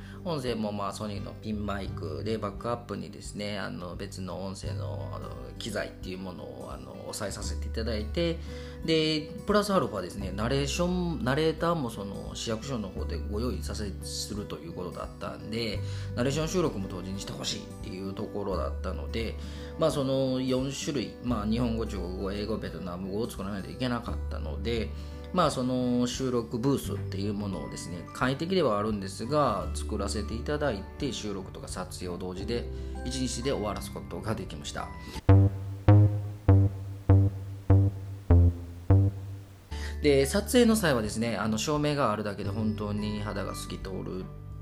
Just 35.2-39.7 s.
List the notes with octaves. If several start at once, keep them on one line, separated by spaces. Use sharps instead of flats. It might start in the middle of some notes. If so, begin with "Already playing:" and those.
G2
G#2
G2
G2
G2
F2
G2